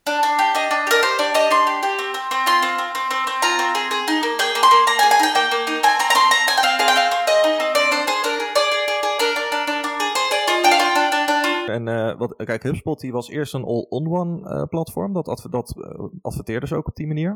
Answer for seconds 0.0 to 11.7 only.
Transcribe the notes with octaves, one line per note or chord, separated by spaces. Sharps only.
D4
D4
G4
D4 D#5
D4
G4
A#4
G4 C5
D4 D5
G4 D#5
D4 C6
G4
G4
C4
C4
C4
F4 C6
C4
C4
C4
C4
C4
F4 A#5
C4
G#4
G#4
D#4
A#3
G#4 G5
A#3
C6
A#3
A#3 A#5
G#5
G#4
G#5
D#4 G5
A#3 G5
A#3
D#4
C4 G#5
C4 A#5
A#5
C4 C6
C4 A#5
C4 G#5
G5
C4 F5
G#4 F5
G5
C4 F5
C4
G#4 D#5
D#4
C4
D4 D5
D4 C5
G#4 C5
D4 A#4
G#4
G#4 D5
G#4
G#4
G#4
D4 A#4
D4
D4
D4
D4
G#4
G#4 C5
G#4 D5
F4 D#5
D4 G5
F5
F4 G5
D4
D4
D4
F4